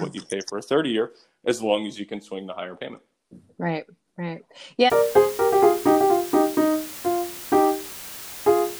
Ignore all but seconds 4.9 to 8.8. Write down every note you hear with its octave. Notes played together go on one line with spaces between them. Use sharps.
A#4 D5
G#4 C5
G4 A#4
G4
F4 G#4
D#4 G4
G4
F4
D#4 G4
D#4
F4
D#4 G4
F4 G#4